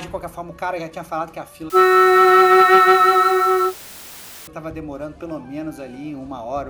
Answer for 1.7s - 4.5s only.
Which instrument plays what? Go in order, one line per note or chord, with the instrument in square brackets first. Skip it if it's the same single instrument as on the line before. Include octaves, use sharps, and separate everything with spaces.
[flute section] F#4 E6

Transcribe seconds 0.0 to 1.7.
de qualquer forma o cara já tinha falado que a fila